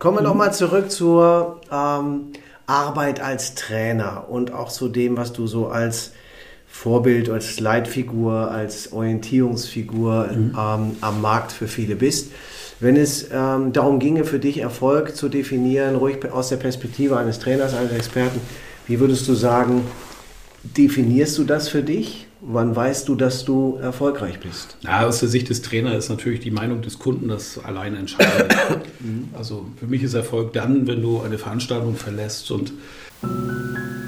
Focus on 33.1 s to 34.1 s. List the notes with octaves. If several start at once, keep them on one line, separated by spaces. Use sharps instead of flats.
C#2 B2 F#3 E6
F#6
G#6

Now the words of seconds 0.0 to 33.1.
Kommen wir mhm. nochmal zurück zur ähm, Arbeit als Trainer und auch zu dem, was du so als Vorbild, als Leitfigur, als Orientierungsfigur mhm. ähm, am Markt für viele bist. Wenn es ähm, darum ginge, für dich Erfolg zu definieren, ruhig aus der Perspektive eines Trainers, eines Experten, wie würdest du sagen, definierst du das für dich? Wann weißt du, dass du erfolgreich bist? Ja, aus der Sicht des Trainers ist natürlich die Meinung des Kunden das alleine entscheidend. also für mich ist Erfolg dann, wenn du eine Veranstaltung verlässt und